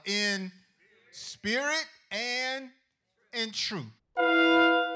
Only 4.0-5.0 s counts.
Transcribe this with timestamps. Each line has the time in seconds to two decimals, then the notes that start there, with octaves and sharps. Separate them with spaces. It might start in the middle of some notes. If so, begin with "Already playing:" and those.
4.19 E4 B4 F5